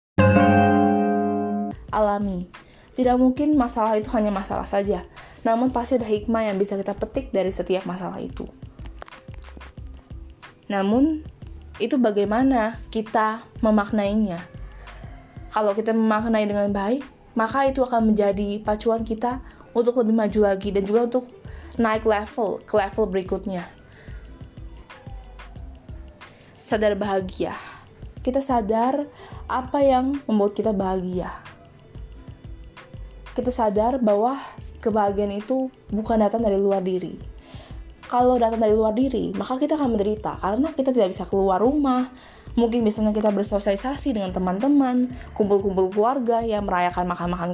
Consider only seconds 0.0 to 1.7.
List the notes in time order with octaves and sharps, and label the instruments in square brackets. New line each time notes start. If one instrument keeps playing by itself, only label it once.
[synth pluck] G2 C5 E7 [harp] G#3
[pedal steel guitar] G#3 G5 [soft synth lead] D4 [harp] C#5 F5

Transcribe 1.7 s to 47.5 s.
alami. Tidak mungkin masalah itu hanya masalah saja, namun pasti ada hikmah yang bisa kita petik dari setiap masalah itu. Namun, itu bagaimana kita memaknainya. Kalau kita memaknai dengan baik, maka itu akan menjadi pacuan kita untuk lebih maju lagi dan juga untuk naik level ke level berikutnya. Sadar bahagia. Kita sadar apa yang membuat kita bahagia. Kita sadar bahwa kebahagiaan itu bukan datang dari luar diri. Kalau datang dari luar diri, maka kita akan menderita karena kita tidak bisa keluar rumah. Mungkin biasanya kita bersosialisasi dengan teman-teman, kumpul-kumpul keluarga yang merayakan makan-makan